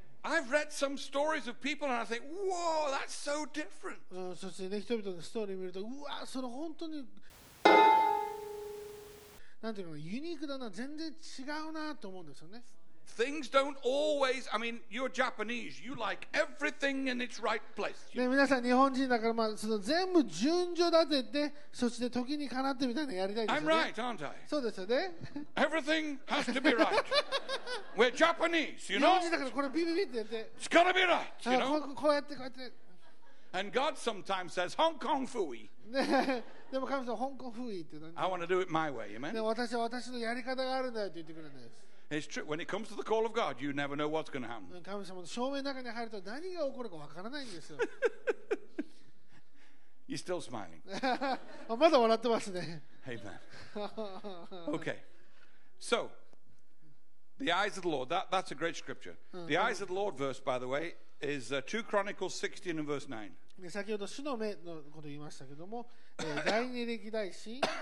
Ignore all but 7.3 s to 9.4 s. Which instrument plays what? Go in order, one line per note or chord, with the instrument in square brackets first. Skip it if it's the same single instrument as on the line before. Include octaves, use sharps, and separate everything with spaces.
[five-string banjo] G#4 A4 A5